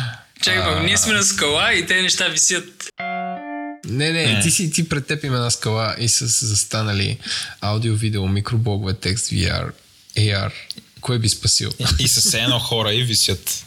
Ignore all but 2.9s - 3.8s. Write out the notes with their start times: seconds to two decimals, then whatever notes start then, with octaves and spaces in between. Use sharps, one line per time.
3.00 F#3 F5
3.37 D4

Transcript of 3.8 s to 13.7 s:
Не, не, не. ти си ти пред теб има на скала и са застанали аудио, видео, микроблогове, текст, VR, AR. Кое би спасил? И, и с едно хора и висят.